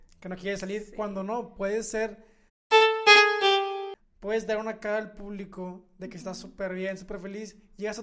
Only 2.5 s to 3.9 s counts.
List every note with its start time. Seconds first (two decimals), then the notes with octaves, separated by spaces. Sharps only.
2.71 A4
3.07 G#4
3.42 G4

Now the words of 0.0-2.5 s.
que no quiere salir. Cuando no, puede ser,